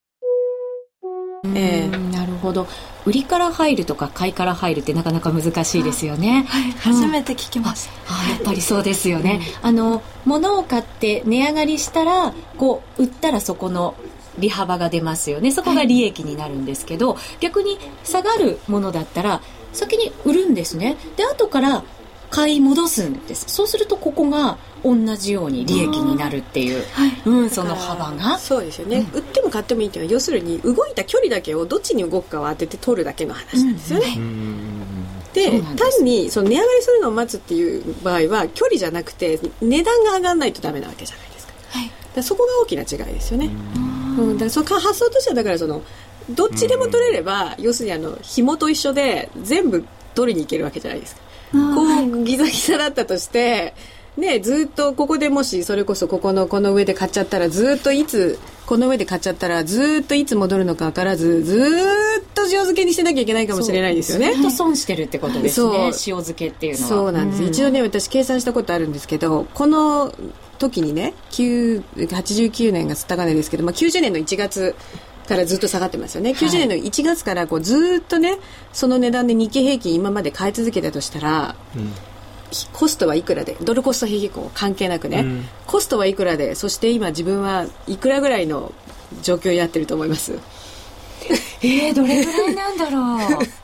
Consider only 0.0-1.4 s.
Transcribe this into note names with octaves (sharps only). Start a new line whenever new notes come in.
B4
F#4